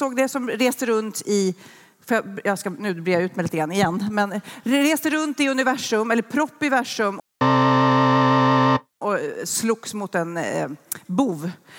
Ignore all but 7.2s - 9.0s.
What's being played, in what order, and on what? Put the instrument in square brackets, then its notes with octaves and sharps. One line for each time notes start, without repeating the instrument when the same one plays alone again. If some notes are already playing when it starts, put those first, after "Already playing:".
[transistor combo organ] C3 C4 A4 D5 A#5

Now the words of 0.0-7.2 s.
såg det, som reste runt i jag ska, nu blir jag ut med lite grann igen. Men reste runt i universum, eller proppiversum